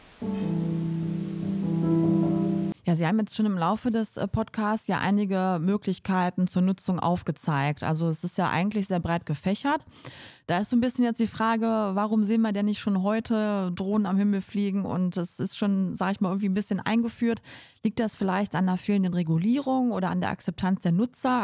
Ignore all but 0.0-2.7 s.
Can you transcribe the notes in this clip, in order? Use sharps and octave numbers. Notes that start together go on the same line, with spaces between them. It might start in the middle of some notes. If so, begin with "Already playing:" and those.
G2 A3
E3
E3
E3
G2
E3
G2
E3
E3 E4
G2
G2
G2